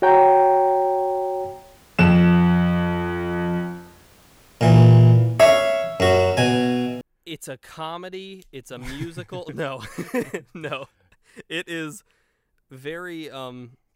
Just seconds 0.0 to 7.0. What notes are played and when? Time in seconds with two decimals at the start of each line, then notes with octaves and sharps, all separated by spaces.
0.02 F#4 C#5 G5 A#5
1.99 F2 E7
4.61 A#2 E3
5.40 C#5 E5 F5
6.00 F#2 F#4
6.37 B2 G#5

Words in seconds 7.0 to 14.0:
It's a comedy, it's a musical. no. no. It is very um